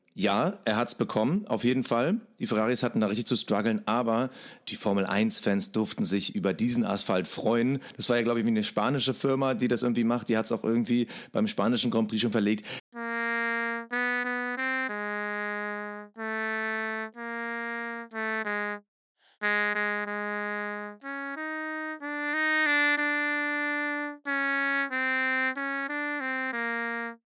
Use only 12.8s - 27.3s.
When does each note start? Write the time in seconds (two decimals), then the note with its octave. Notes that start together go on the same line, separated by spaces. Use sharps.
12.95 A#3
13.92 B3
14.25 B3
14.57 C4
14.89 G#3
16.18 A3
17.16 A#3
18.13 A3
18.45 G#3
19.43 G#3
19.75 G#3
20.07 G#3
21.04 C#4
21.36 D#4
22.01 D4
22.34 D#4
22.66 D4
22.98 D4
24.27 C#4
24.92 C4
25.57 C#4
25.89 D4
26.21 C4
26.53 A#3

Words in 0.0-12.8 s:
Ja, er hat's bekommen, auf jeden Fall. Die Ferraris hatten da richtig zu strugglen, aber die Formel 1-Fans durften sich über diesen Asphalt freuen. Das war ja, glaube ich, wie eine spanische Firma, die das irgendwie macht. Die hat's auch irgendwie beim spanischen Grand Prix schon verlegt.